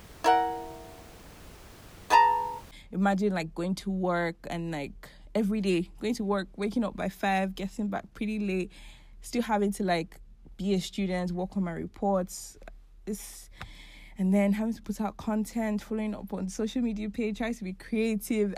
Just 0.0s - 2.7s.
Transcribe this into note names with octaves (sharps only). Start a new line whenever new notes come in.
E4 A#4 F#5
G#4 B4 A5 A#5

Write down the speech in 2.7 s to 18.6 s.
Imagine like going to work and like every day going to work, waking up by five, getting back pretty late, still having to like be a student, work on my reports. It's and then having to put out content, following up on social media page, trying to be creative.